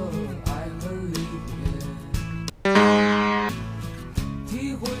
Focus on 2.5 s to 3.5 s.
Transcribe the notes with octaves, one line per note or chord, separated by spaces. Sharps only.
G3
G#2 G#3